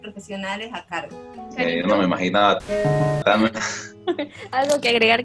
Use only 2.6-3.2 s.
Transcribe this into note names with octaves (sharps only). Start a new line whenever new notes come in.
G#3 D#5
D3
D3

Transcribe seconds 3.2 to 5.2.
tan... Algo que agregar,